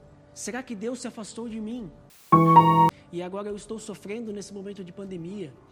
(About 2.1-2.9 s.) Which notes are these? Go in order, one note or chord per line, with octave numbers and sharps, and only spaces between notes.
E3 C#6
A#5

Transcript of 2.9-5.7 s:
e agora eu estou sofrendo nesse momento de pandemia?